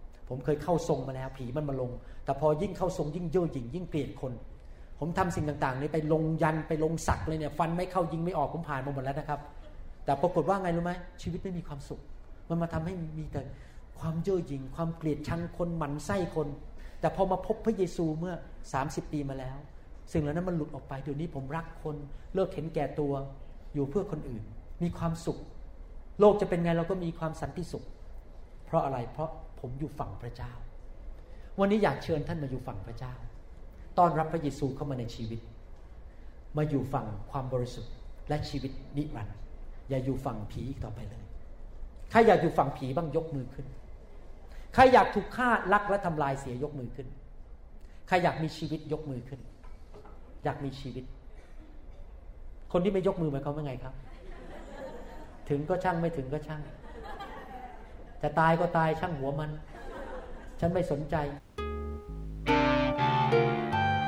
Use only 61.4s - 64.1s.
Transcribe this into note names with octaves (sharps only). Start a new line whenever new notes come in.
D2 G#4
G#1
C3 D4 A#4 D5
D2 C3 A5
F4 A#4
G2 G5 A5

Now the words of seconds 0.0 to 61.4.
ผมเคยเข้าทรงมาแล้ว ผีมันมาลงแต่พอยิ่งเข้าทรงยิ่งเย่อหยิ่งยิ่งเกลียดคนผมทำสิ่งต่างๆนี้ไปลงยันไปลงสักเลยเนี่ยฟันไม่เข้ายิงไม่ออกผมผ่านมาหมดแล้วนะครับแต่ปรากฏว่าไงรู้ไหมชีวิตไม่มีความสุขมันมาทำให้มีแต่ความเย่อหยิ่งความเกลียดชังคนหมันไส้คนแต่พอมาพบพระเยซูเมื่อ 30 ปีมาแล้ว สิ่งเหล่านั้นมันหลุดออกไปเดี๋ยวนี้ผมรักคนเลิกเห็นแก่ตัวอยู่เพื่อคนอื่นมีความสุขโลกจะเป็นไงเราก็มีความสันติสุขเพราะอะไรเพราะผมอยู่ฝั่งพระเจ้าวันนี้อยากเชิญท่านมาอยู่ฝั่งพระเจ้าต้อนรับพระเยซูเข้ามาในชีวิตมาอยู่ฝั่งความบริสุทธิ์และชีวิตนิรันดร์อย่าอยู่ฝั่งผีอีกต่อไปเลยใครอยากอยู่ฝั่งผีบ้างยกมือขึ้นใครอยากถูกฆ่าลักและทำลายเสียยกมือขึ้นใครอยากมีชีวิตยกมือขึ้นอยากมีชีวิตคนที่ไม่ยกมือหมายความว่าไงครับถึงก็ช่างไม่ถึงก็ช่างจะตายก็ตายช่างหัวมันฉันไม่สนใจ